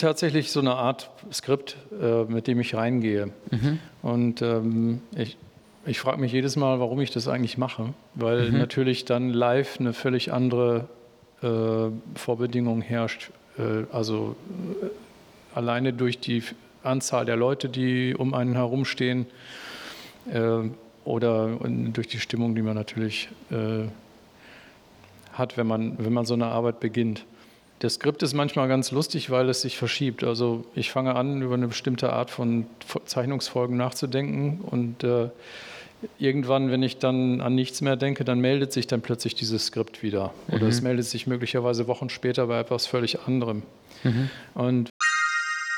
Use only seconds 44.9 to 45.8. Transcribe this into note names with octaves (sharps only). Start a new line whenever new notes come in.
D#6 F6 G6 A#6 C7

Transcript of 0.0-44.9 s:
tatsächlich so eine Art Skript, äh, mit dem ich reingehe. Mhm. Und ähm, ich, ich frage mich jedes Mal, warum ich das eigentlich mache, weil mhm. natürlich dann live eine völlig andere äh, Vorbedingung herrscht. Äh, also äh, alleine durch die Anzahl der Leute, die um einen herumstehen äh, oder durch die Stimmung, die man natürlich äh, hat, wenn man, wenn man so eine Arbeit beginnt. Das Skript ist manchmal ganz lustig, weil es sich verschiebt. Also ich fange an, über eine bestimmte Art von Zeichnungsfolgen nachzudenken und äh, irgendwann, wenn ich dann an nichts mehr denke, dann meldet sich dann plötzlich dieses Skript wieder. Oder mhm. es meldet sich möglicherweise Wochen später bei etwas völlig anderem. Mhm. Und